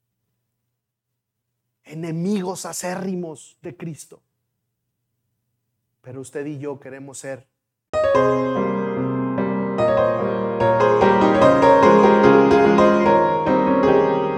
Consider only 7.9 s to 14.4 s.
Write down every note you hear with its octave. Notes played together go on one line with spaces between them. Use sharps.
D#5
C#5
C3 G#4 C5
G3 A#3
C3
G3 A#3
A#2 D#5
C#5
C5 D#5
G3 A#3
A#2 A#4 C#5
G#4 C5
G3 A#3 G4 A#4
D#4 G4
C#5
C#3 C5 D#5
A#4 C#5
F3 G#3 G#4 C5
G4 A#4
C#3 F4 G#4
F4 G#4
F3 G#3
C5 D#5
D#3 A#4 C#5
G3 A#3 C4 D#4
C#4
G#4
D#3 D#4 G4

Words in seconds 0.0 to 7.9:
Enemigos acérrimos de Cristo. Pero usted y yo queremos ser